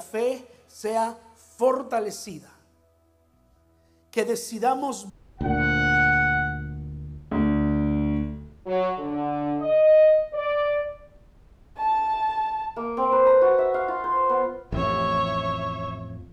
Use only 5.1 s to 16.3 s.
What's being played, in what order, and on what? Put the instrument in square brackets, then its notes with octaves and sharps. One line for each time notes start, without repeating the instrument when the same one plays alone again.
[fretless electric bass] D2 A#2 [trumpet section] F#5
[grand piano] D2
[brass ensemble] F#3
D3
D#5
D5
[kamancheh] A5
[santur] A#3
C4
B4
A#5
F#4
E5
F5
F4
C5
B3
[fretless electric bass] A1 F2 [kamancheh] C#5 E5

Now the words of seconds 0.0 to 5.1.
fe sea fortalecida. Que decidamos